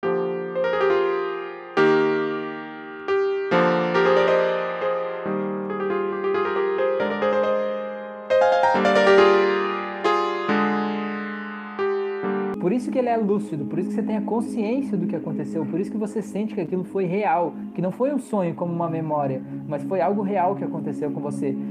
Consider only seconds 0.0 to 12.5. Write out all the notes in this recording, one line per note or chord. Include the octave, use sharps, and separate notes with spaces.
D3 F3 A#3 G4
C5
A#4
G#4
G4
F4
D#3 A#3 G4
G4
D3 F3 A#3
G4 A#4
G#4 C5
A#4 D5
C5 D#5
G#4 C5
D#3 G3 A#3
G#4
G4
F4 G#4
G4
G4
F4 G#4
G4 A#4
G4 A#4
G#4 C5
D3 G#3 A#4 D5
A#4 D5
G#4 C5
G#4 C5
C5 D#5
C5 D#5
F5 G#5
F5 G#5
G5 A#5
D3 G3 A#3
D5 F5
A#4 D5
G4 A#4
F4 G#4
F4 G#4
D3 G#3
G4
D3 G3 A#3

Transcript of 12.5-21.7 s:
Por isso que ele é lúcido, por isso que você tem a consciência do que aconteceu, por isso que você sente que aquilo foi real, que não foi um sonho como uma memória, mas foi algo real que aconteceu com você.